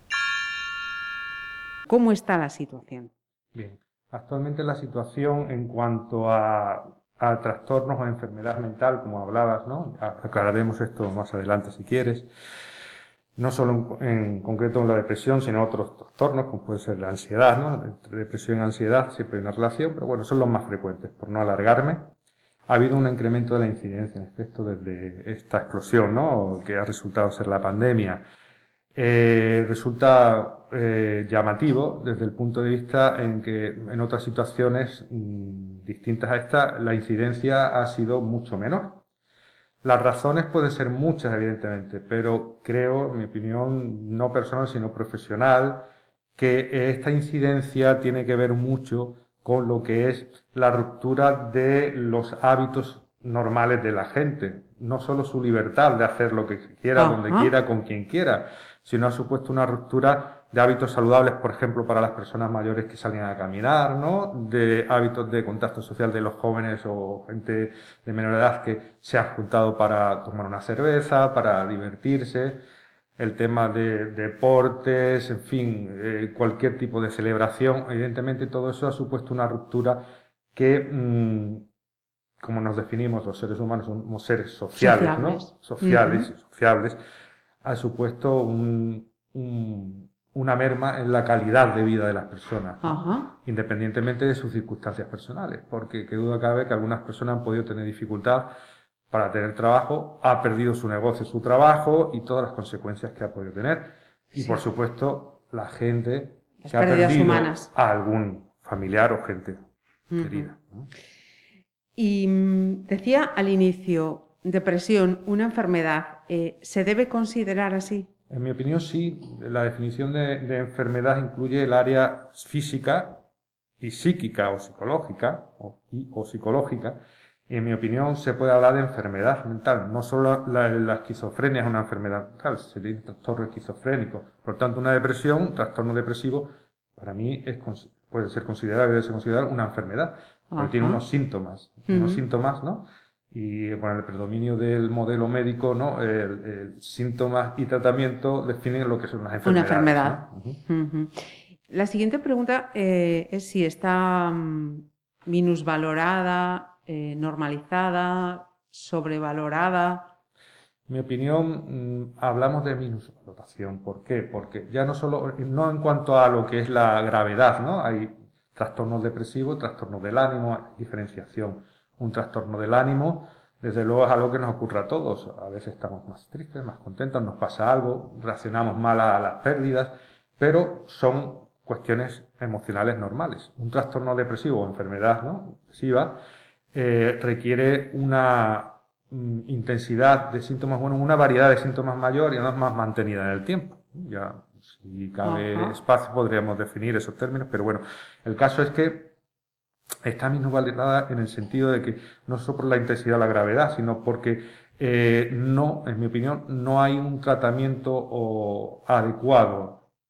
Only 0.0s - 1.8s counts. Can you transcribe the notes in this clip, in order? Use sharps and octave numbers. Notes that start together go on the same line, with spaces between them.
C#6 F6 G#6 A6 D7 F7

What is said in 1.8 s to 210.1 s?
¿Cómo está la situación? Bien, actualmente la situación en cuanto a, a trastornos o enfermedad mental, como hablabas, ¿no? Aclararemos esto más adelante si quieres no solo en, concreto en la depresión, sino otros trastornos, como puede ser la ansiedad, ¿no? Entre depresión y ansiedad siempre hay una relación, pero bueno, son los más frecuentes. Por no alargarme, ha habido un incremento de la incidencia, en efecto, desde esta explosión, ¿no? Que ha resultado ser la pandemia. Eh, resulta eh, llamativo desde el punto de vista en que en otras situaciones mm, distintas a esta, la incidencia ha sido mucho menor. Las razones pueden ser muchas, evidentemente, pero creo, en mi opinión, no personal, sino profesional, que esta incidencia tiene que ver mucho con lo que es la ruptura de los hábitos normales de la gente. No solo su libertad de hacer lo que quiera, donde quiera, con quien quiera, sino ha supuesto una ruptura de hábitos saludables, por ejemplo, para las personas mayores que salían a caminar, ¿no? De hábitos de contacto social de los jóvenes o gente de menor edad que se han juntado para tomar una cerveza, para divertirse. El tema de deportes, en fin, eh, cualquier tipo de celebración. Evidentemente todo eso ha supuesto una ruptura que, mm, como nos definimos los seres humanos, somos seres sociales, ¿no? Sociales y sociables, ha supuesto un, un una merma en la calidad de vida de las personas, independientemente de sus circunstancias personales, porque qué duda cabe que algunas personas han podido tener dificultad para tener trabajo, ha perdido su negocio, su trabajo y todas las consecuencias que ha podido tener. Y por supuesto, la gente que ha perdido a algún familiar o gente querida. Y mm, decía al inicio, depresión, una enfermedad, eh, ¿se debe considerar así? En mi opinión, sí. La definición de, enfermedad incluye el área física y psíquica o psicológica o, o psicológica. Y en mi opinión se puede hablar de enfermedad mental. No solo la, esquizofrenia es una enfermedad mental, sería un trastorno esquizofrénico. Por tanto, una depresión, un trastorno depresivo, para mí es, puede ser considerado, debe ser considerado una enfermedad. Porque tiene unos síntomas, unos síntomas, ¿no? Y con el predominio del modelo médico, ¿no? El, síntomas y tratamiento definen lo que son las enfermedades. Una enfermedad. La siguiente pregunta eh, es si está mm, minusvalorada, eh, normalizada, sobrevalorada. En mi opinión, mm, hablamos de minusvaloración. ¿Por qué? Porque ya no solo, no en cuanto a lo que es la gravedad, ¿no? Hay trastornos depresivos, trastornos del ánimo, diferenciación un trastorno del ánimo, desde luego es algo que nos ocurre a todos. A veces estamos más tristes, más contentos, nos pasa algo, reaccionamos mal a las pérdidas, pero son cuestiones emocionales normales. Un trastorno depresivo o enfermedad ¿no? depresiva eh, requiere una mm, intensidad de síntomas, bueno, una variedad de síntomas mayor y además más mantenida en el tiempo. Ya, si cabe espacio, podríamos definir esos términos, pero bueno, el caso es que está validada en el sentido de que no solo por la intensidad o la gravedad, sino porque eh, no, en mi opinión, no hay un tratamiento adecuado,